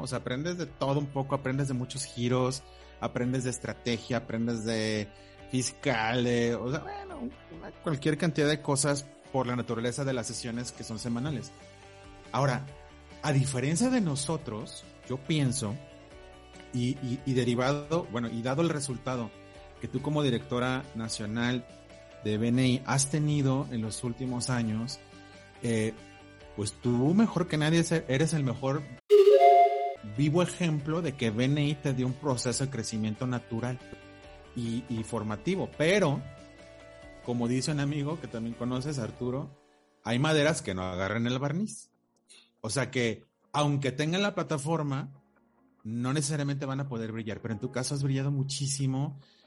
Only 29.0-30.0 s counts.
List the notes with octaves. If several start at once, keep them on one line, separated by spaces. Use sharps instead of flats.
G#4
G4
G#4
C#5
F5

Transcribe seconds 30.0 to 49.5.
vivo ejemplo de que BNI te dio un proceso de crecimiento natural y, y formativo. Pero, como dice un amigo que también conoces, Arturo, hay maderas que no agarran el barniz. O sea que, aunque tengan la plataforma, no necesariamente van a poder brillar, pero en tu caso has brillado muchísimo,